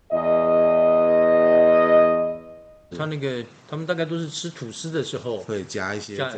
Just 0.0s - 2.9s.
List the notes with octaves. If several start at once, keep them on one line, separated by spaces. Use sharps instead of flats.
E2 D#5